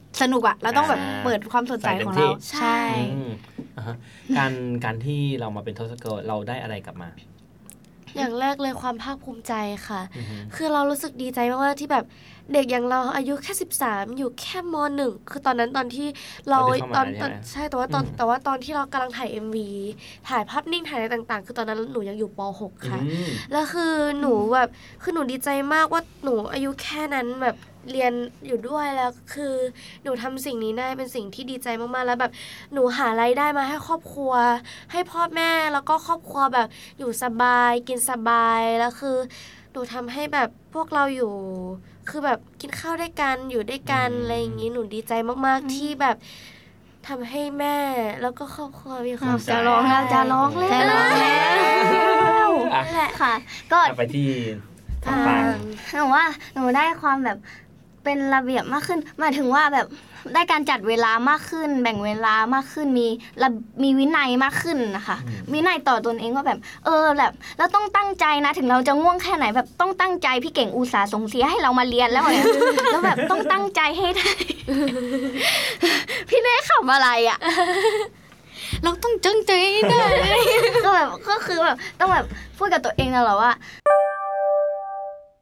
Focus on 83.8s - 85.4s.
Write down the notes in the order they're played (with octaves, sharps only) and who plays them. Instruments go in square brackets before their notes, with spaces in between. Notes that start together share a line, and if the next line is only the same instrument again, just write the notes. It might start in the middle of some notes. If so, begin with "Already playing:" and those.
[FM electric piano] D5 G5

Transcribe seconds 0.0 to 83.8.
สนุกอะเราต้องแบบอ่าเปิดความสดใสของใส่เต็มที่เราใช่อืมอ่าฮะการการที่เรามาเป็นทศกัณฐ์เราได้อะไรกลับมาอย่างแรกเลยความภาคภูมิใจค่ะอือฮึคือเรารู้สึกดีใจมากๆที่แบบเด็กอย่างเราอายุแค่ 13 อยู่แค่มหนึ่งคือตอนนั้นตอนที่ เราเราได้เข้ามาตอนใช่ไหมตอนใช่แต่ว่าตอนอืมแต่ว่าตอนที่เรากำลังถ่าย MV ถ่ายภาพนิ่งถ่ายอะไรต่างๆ คือตอนนั้นหนูยังอยู่ป .6 ค่ะอืมแล้วคือหนูแบบ คือหนูดีใจมากว่าหนูอายุแค่นั้นแบบเรียนอยู่ด้วยแล้วคือหนูทำสิ่งนี้ได้เป็นสิ่งที่ดีใจมากๆแล้วแบบหนูหารายได้มาให้ครอบครัวให้พ่อแม่แล้วก็ครอบครัวแบบอยู่สบาย กินสบายแล้วคือหนูทำให้แบบพวกเราอยู่คือแบบกินข้าวด้วยกันอยู่ด้วยกันอืมอะไรอย่างนี้หนูดีใจมากๆที่แบบทำให้แม่แล้วก็ครอบครัวมีความภูมิใจจะร้องแล้วจะร้องแล้วจะร้องแล้วอะนั่นแหละค่ะก็กลับไปที่ทางฟังหนูว่าหนูได้ความแบบเป็นระเบียบมากขึ้นหมายถึงว่าแบบได้การจัดเวลามากขึ้น แบ่งเวลามากขึ้นมีระมีวินัยมากขึ้นนะคะอืมวินัยต่อตนเองว่าแบบ เออแบบเราต้องตั้งใจนะถึงเราจะง่วงแค่ไหนแบบต้องตั้งใจพี่เก่งอุตสาห์ส่งเสียให้เรามาเรียนแล้วเนี่ยแล้วแบบต้องตั้งใจให้ได้พี่เน่ขับอะไรอะเราต้องจังใจให้ได้ก็แบบก็คือแบบต้องแบบพูดกับตัวเองตลอดว่า